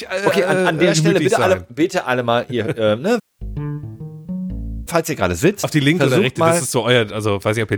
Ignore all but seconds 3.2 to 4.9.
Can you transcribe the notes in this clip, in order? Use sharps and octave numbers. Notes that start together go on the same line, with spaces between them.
G#1
D3
A2
D#3
F#3
A1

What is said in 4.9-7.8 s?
falls ihr gerade sitzt. Auf die linke oder rechte, mal, das ist so euer, also weiß ich, ob ihr